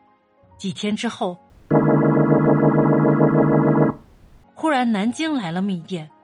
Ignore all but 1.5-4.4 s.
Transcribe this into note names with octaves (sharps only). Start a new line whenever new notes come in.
D3 D#3 G#3 A#3 C#4 E4